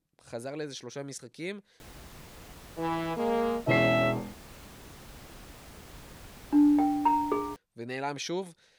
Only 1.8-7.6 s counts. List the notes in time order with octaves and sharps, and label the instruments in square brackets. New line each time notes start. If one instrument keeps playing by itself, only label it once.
[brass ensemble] E3
G#3 A#3
[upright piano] E1 E2 C7 [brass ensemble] C#4 E5
[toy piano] D4
G5
A#5
G#4